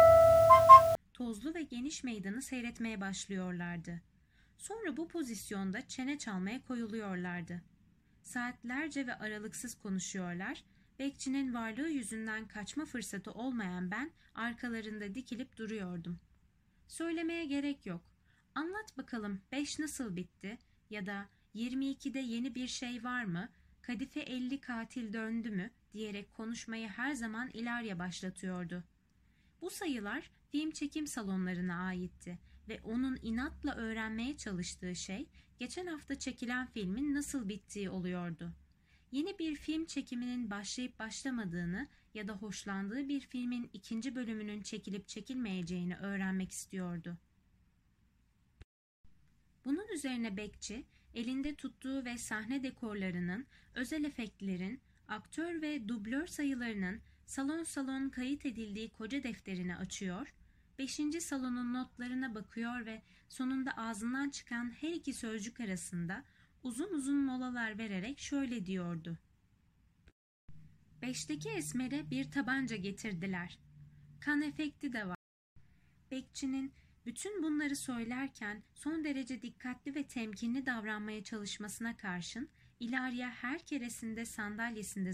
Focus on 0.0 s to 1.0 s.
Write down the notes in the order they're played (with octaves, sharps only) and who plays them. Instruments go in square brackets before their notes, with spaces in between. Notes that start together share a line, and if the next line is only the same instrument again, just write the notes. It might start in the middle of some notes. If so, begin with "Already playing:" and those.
Already playing: [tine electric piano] E5 F5
[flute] C6
C6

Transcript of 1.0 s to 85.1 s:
tozlu ve geniş meydanı seyretmeye başlıyorlardı. Sonra bu pozisyonda çene çalmaya koyuluyorlardı. Saatlerce ve aralıksız konuşuyorlar. Bekçinin varlığı yüzünden kaçma fırsatı olmayan ben arkalarında dikilip duruyordum. Söylemeye gerek yok. Anlat bakalım 5 nasıl bitti ya da 22'de yeni bir şey var mı? Kadife 50 katil döndü mü? diyerek konuşmayı her zaman İlarya başlatıyordu. Bu sayılar film çekim salonlarına aitti ve onun inatla öğrenmeye çalıştığı şey geçen hafta çekilen filmin nasıl bittiği oluyordu. Yeni bir film çekiminin başlayıp başlamadığını ya da hoşlandığı bir filmin ikinci bölümünün çekilip çekilmeyeceğini öğrenmek istiyordu. Bunun üzerine bekçi elinde tuttuğu ve sahne dekorlarının, özel efektlerin, aktör ve dublör sayılarının salon salon kayıt edildiği koca defterini açıyor, beşinci salonun notlarına bakıyor ve sonunda ağzından çıkan her iki sözcük arasında uzun uzun molalar vererek şöyle diyordu. Beşteki esmere bir tabanca getirdiler. Kan efekti de var. Bekçinin bütün bunları söylerken son derece dikkatli ve temkinli davranmaya çalışmasına karşın İlarya her keresinde sandalyesinde